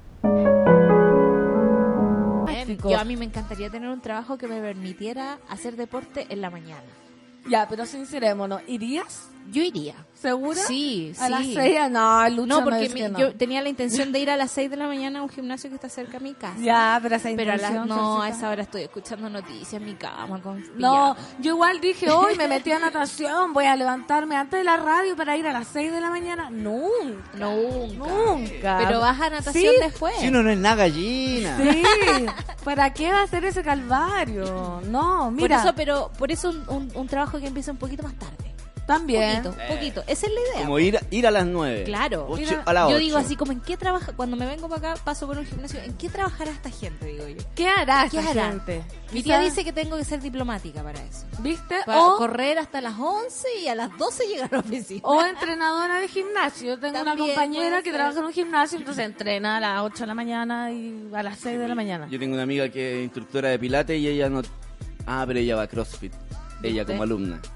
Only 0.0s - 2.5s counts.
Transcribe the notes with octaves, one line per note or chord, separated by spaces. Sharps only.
G#2 D5
C#5
F3 B4
G#4
C#4
A3
G#2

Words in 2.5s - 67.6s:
bien. Yo a mí me encantaría tener un trabajo que me permitiera hacer deporte en la mañana. Ya, pero sincerémonos, ¿irías? Yo iría. ¿Segura? Sí, A sí. las seis, no, Lucho No, porque mi- no. yo tenía la intención de ir a las 6 de la mañana a un gimnasio que está cerca de mi casa. Ya, pero esa Pero a las- no, a esa hora estoy escuchando noticias en mi cama con No, pijama. yo igual dije, hoy me metí a natación, voy a levantarme antes de la radio para ir a las 6 de la mañana. Nunca. Nunca. Nunca. Pero vas a natación Sí, después. Si uno no es nada gallina. Sí, ¿para qué va a hacer ese calvario? No, por mira, eso, pero por eso un, un- un trabajo que empieza un poquito más tarde. También. Poquito, poquito. Esa es la idea. Como ir, ir a las nueve. Claro. Ocho- a las yo digo así como en qué trabaja cuando me vengo para acá paso por un gimnasio en qué trabajará esta gente digo yo ¿Qué hará ¿Qué esta hará? gente? mi tía dice que tengo que ser diplomática para eso ¿Viste? para O, correr hasta las 11 y a las 12 llegar a la oficina o entrenadora de gimnasio. Yo tengo una compañera que trabaja en un gimnasio, entonces entrena a las 8 de la mañana y a las 6 de la mañana. Yo tengo una amiga que es instructora de pilates y ella no... Ah, pero ella va a CrossFit. Ella como alumna.